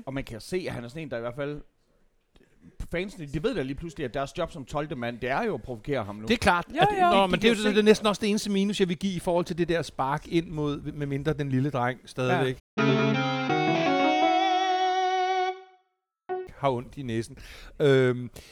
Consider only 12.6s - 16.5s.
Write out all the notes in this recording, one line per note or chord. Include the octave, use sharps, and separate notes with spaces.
C#3 A3
C3
C#3
C4
D#3 F#4
E3
E4
C#4 F#4
C#4
D#4
E4
F#4